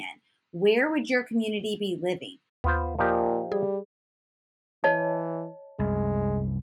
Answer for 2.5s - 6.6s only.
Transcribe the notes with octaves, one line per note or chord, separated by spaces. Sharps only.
D#2 B3 F4 C5
A#2 F3 D#4 G4
G3 G#4
E3 C#5 D#5 A5
C2 F#2 G#3